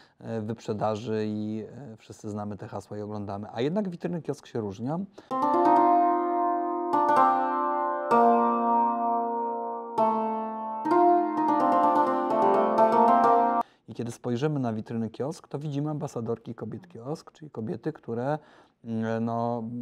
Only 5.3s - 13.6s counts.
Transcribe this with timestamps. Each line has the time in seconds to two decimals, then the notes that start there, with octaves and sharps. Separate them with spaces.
5.31 C4
5.42 D4
5.53 F4
5.65 D#4
5.76 F4
6.93 D4
7.08 D4
7.16 C4
8.11 A#3
9.98 A3
10.85 D#4
10.91 F4
11.37 D#4
11.48 D4
11.60 C4
11.72 C4
11.83 D4
11.95 D4
12.07 C4
12.30 A3
12.42 G3
12.54 A3
12.78 A3
12.92 A#3
13.08 C4
13.24 A#3